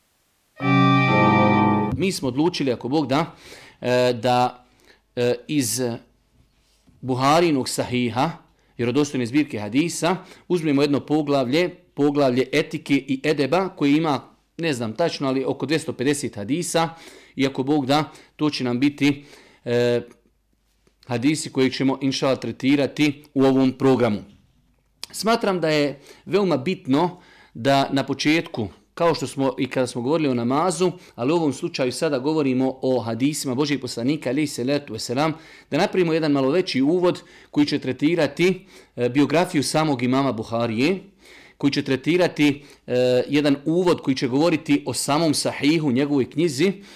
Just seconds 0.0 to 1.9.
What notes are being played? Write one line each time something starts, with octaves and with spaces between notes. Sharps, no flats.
C3 F#3 C#4 G4 D#5
B1 G#2 E4 C5 A5